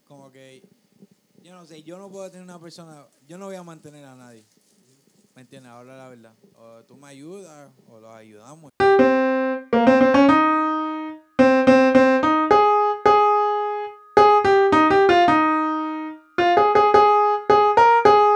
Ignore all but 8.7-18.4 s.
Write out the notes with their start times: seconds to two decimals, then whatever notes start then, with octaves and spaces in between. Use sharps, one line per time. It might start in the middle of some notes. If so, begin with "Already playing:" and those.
8.80 G4
8.99 C4
9.73 A#3
9.87 C4
10.01 C4
10.14 C#4
10.29 D#4
11.39 C4
11.67 C4
11.95 C4
12.23 D#4
12.51 G#4
13.06 G#4
14.17 G#4
14.45 G4
14.72 D#4
14.90 G4
15.09 F4
15.28 D#4
16.38 F4
16.57 G#4
16.75 G#4
16.94 G#4
17.50 G#4
17.77 A#4
18.05 G#4